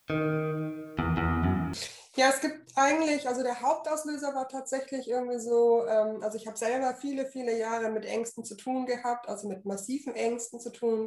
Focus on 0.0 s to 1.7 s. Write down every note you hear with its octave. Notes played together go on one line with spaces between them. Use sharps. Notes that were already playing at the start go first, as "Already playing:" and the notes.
D#3
E2
E2
F#2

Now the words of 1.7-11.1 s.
Ja, es gibt eigentlich, also der Hauptauslöser war tatsächlich irgendwie so, ähm, also ich habe selber viele, viele Jahre mit Ängsten zu tun gehabt, also mit massiven Ängsten zu tun